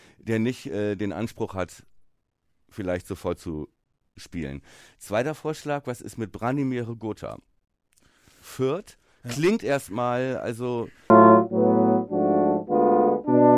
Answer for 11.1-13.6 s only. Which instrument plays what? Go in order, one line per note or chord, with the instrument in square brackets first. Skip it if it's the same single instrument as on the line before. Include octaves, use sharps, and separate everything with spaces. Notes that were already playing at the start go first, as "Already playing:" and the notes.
Already playing: [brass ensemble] A2 F#3 A3 F4
A2 F#3 B3
G#2 F3 A3 D4 F#4
D2 D3 G#3 B3 F4
B2 D4